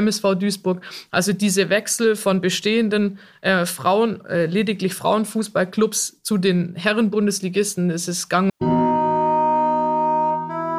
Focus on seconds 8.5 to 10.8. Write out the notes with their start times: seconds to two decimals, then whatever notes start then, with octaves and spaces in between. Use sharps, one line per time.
8.61 A2 E3 B3 D#4 F#4
10.49 E4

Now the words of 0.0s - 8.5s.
MSV Duisburg. Also diese Wechsel von bestehenden äh, Frauen, äh, lediglich Frauenfußballclubs zu den Herren-Bundesligisten, ist gang